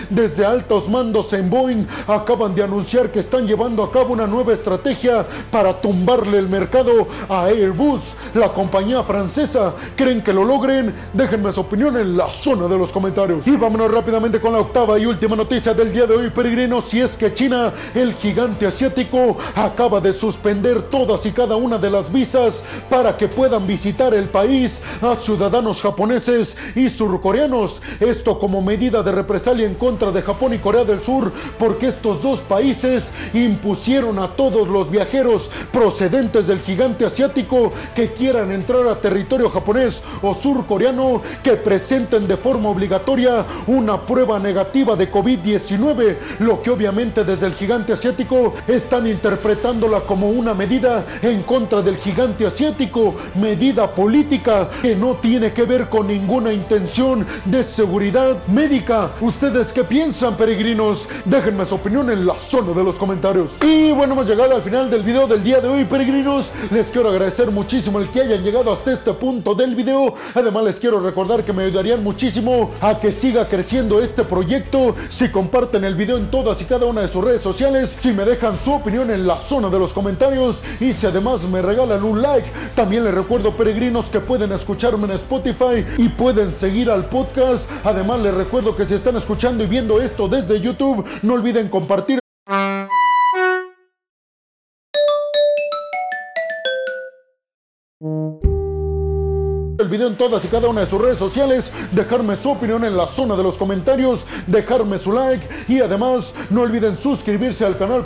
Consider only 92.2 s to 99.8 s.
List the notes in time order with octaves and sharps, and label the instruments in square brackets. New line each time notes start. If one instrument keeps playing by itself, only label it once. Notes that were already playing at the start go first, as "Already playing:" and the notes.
[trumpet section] G3
B5
F#4
[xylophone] D5
D6
D5
E7
E6
F#5
A6
E5
A6
C5
F#6
[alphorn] D#3
[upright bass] D#2 [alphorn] G4